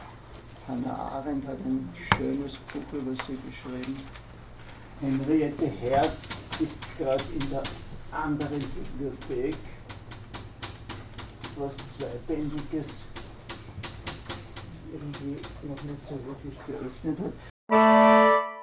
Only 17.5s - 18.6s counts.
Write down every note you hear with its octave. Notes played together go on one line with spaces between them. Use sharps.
A3 A4 D5 B5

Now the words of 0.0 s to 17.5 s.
Hannah Arendt hat ein schönes Buch über sie geschrieben. Henriette Herz ist gerade in der anderen Bibliothek was Zweibändiges irgendwie noch nicht so wirklich geöffnet